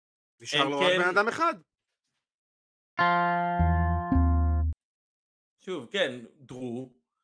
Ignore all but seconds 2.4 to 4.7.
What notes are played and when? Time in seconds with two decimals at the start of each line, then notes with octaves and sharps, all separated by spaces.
2.99 F3 F4
3.59 E2
4.12 D#2 C4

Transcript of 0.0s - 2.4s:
נשאר לו רק כן- בן אדם אחד.